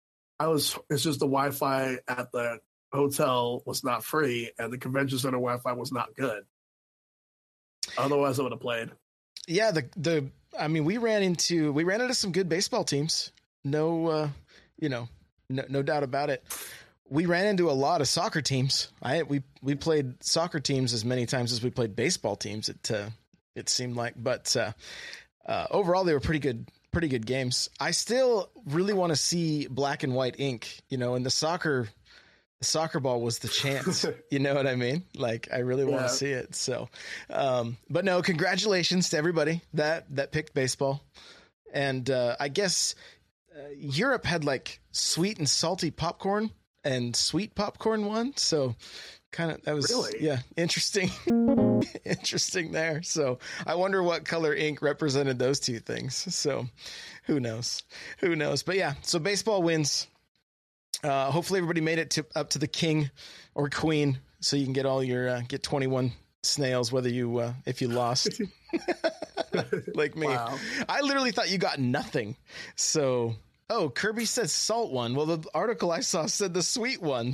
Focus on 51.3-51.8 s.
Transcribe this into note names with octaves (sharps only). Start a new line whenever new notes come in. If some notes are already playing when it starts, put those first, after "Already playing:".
Already playing: A#3
C#4
A#2 G#3 C4